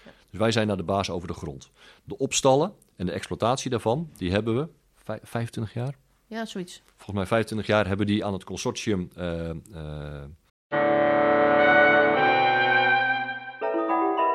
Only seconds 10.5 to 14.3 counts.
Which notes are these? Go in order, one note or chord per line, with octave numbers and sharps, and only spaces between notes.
E2 A2 D3
F#5
B2 C4 G5
A4 B4 C#5 E5 G5 A#5
E4 D#6
D5 F#5 G5 B5 D6 D#6
G4
A#4 B4 D#5 E5 B5 C6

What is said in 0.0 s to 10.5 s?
Dus wij zijn naar de baas over de grond. De opstallen en de exploitatie daarvan, die hebben we vij- 25 jaar. Ja, zoiets. Volgens mij 25 jaar hebben die aan het consortium eh, eh,